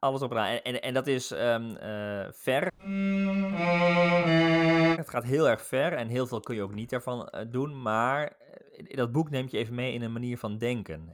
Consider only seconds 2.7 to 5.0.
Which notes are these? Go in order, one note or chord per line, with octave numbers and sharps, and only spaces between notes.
G3
F3
E3